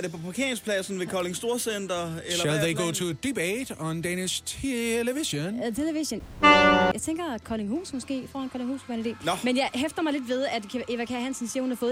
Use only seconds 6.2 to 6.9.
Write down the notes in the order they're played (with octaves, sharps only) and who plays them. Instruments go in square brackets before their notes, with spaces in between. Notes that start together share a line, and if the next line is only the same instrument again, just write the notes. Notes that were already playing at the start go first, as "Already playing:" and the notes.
[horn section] G2 F#3 D4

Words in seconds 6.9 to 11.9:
Jeg tænker, Koldinghus måske foran Koldinghus en idé. Nå. Men jeg hæfter mig lidt ved, at Eva Kjær Hansen siger, at hun har fået